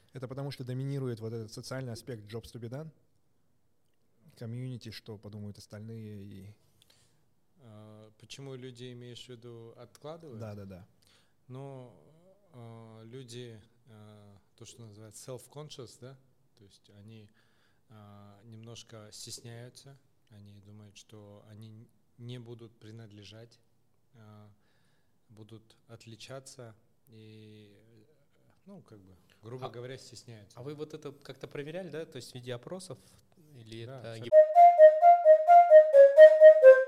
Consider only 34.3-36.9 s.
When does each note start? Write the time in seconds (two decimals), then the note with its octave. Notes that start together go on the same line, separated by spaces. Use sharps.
34.32 D#5
34.55 F5
34.78 D#5
35.01 F5
35.24 D#5
35.47 F5
35.70 D#5
35.93 C#5
36.17 D#5
36.40 D#5
36.62 C5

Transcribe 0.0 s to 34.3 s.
Это потому что доминирует вот этот социальный аспект Jobs to be done? Комьюнити, что подумают остальные и... Э, почему люди, имеешь в виду, откладывают? Да-да-да. Но э, люди, э, то, что называется self-conscious, да, то есть они э, немножко стесняются, они думают, что они не будут принадлежать, э, будут отличаться и, ну, как бы, грубо А- говоря, стесняются. А вы вот это как-то проверяли, да? То есть в виде опросов или Да, это абсолютно.